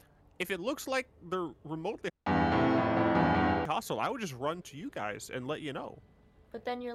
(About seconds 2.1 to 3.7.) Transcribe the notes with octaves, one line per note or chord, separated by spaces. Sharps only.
E2 G2
A2 C3
F2 A2
F2 A2
E2 G2
E2 G2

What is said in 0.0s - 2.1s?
if it looks like they're remotely